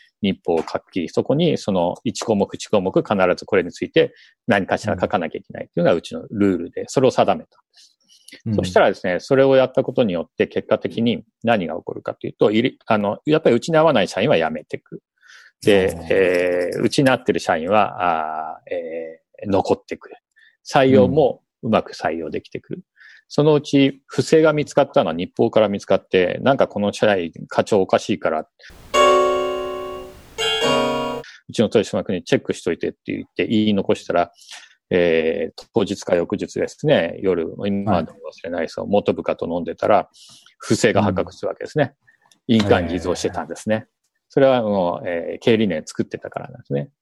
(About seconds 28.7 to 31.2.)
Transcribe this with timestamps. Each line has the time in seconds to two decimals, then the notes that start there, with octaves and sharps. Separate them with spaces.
28.94 C4 F#4 A4 C#5 D5 F5
30.39 A4 F5 G5 G#5
30.61 C#3 B3 D#4 A#4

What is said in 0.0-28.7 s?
日報を書き、そこにその1項目1項目必ずこれについて 何かしら書かなきゃいけないっていうのがうちのルールで、それを定めた。そしたら、らですね、それをやったことによって結果的に何が起こるかというと、あの、やっぱりうちに合わない社員は辞めていく。でえーうちに合ってる社員は、あーえー残ってくる。採用もうまく採用できてくる。そのうち不正が見つかったのは日報から見つかって、なんかこの社員課長おかしいから、